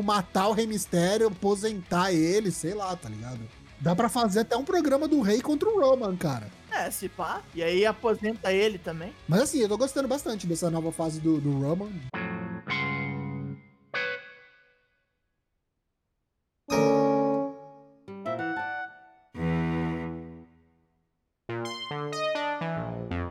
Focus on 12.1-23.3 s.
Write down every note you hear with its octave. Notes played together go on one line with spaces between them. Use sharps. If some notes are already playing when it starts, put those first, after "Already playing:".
F2 A2 F#3
C#2 G2 C#3 F#5 C6
B4 C#5
D2 C#4 A#4 D#6
G3
A#2 E4 C5 E5
E3 F#5
D5 A5
E2 E3
A#2
C6
D3
D#5
D4
E3
A#1
F2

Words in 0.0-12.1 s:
matar o Rei Mistério, aposentar ele, sei lá, tá ligado? Dá pra fazer até um programa do rei contra o Roman, cara. É, se pá. E aí aposenta ele também. Mas assim, eu tô gostando bastante dessa nova fase do, do Roman,